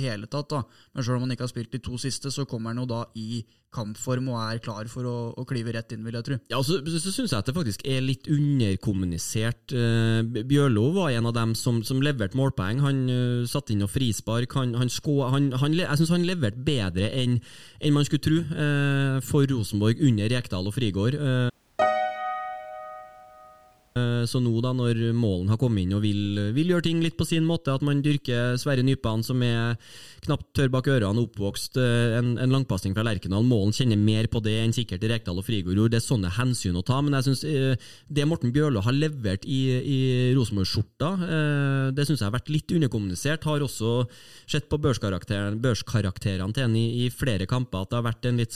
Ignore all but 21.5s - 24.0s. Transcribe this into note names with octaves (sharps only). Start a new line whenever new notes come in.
D#5 F#5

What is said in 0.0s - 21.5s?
hele tatt. da. Men selv om han ikke har spilt de to siste, så kommer han jo da i kampform og er klar for å, å klive rett inn, vil jeg tro. Ja, Så, så, syns jeg at det faktisk er litt underkommunisert. Uh, Bjørlo var en av dem som, som leverte målpoeng. Han uh, satte inn noe frispark. Han, han, sko, han, han Jeg syns han leverte bedre enn, enn man skulle tro uh, for Rosenborg under Rekdal og Frigård.